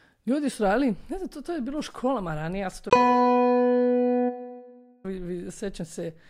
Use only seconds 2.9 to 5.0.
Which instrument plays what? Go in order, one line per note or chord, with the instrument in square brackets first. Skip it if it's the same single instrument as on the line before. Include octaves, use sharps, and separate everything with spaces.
[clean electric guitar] B3 B4